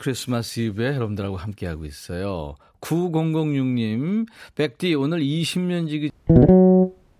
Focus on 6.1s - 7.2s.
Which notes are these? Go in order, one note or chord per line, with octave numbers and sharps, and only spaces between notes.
E3
B2
D3
F#3